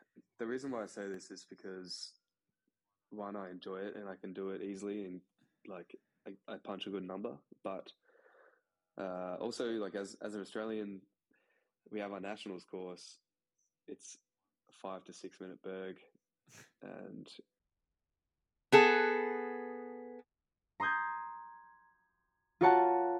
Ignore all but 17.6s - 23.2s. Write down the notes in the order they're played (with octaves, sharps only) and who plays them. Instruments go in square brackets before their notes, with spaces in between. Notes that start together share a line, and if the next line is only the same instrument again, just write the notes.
[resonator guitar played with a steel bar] B3 G#4 A4
[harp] A#5 C6 D#6 G6 G#6
F4 F#4 A#4 C#5 F#5 A5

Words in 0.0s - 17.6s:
the reason why I say this is because one, I enjoy it and I can do it easily and like I, I punch a good number, but uh, also like as as an Australian, we have our nationals course. It's a five to six minute berg, and